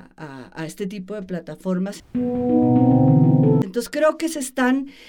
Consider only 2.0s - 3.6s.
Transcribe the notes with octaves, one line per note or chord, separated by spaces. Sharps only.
B3
B3
D#4
B2
C4
D3
E3
E4
A4